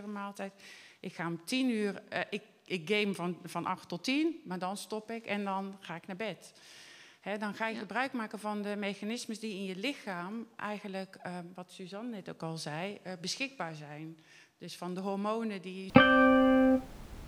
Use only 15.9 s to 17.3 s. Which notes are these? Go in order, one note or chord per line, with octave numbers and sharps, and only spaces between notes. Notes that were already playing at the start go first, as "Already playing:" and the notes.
C4 D5 G6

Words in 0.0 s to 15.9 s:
een maaltijd. Ik ga om 10 uur, uh, ik, ik game van, van 8 tot 10, maar dan stop ik en dan ga ik naar bed. He, dan ga je ja. gebruik maken van de mechanismes die in je lichaam eigenlijk, uh, wat Suzanne net ook al zei, uh, beschikbaar zijn. Dus van de hormonen die